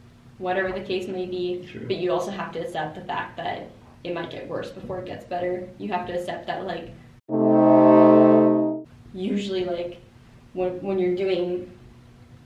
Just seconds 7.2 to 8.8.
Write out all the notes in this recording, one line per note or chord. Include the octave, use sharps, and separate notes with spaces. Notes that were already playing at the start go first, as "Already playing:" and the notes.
C3 A3 D#4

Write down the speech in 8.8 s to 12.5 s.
usually like when, when you're doing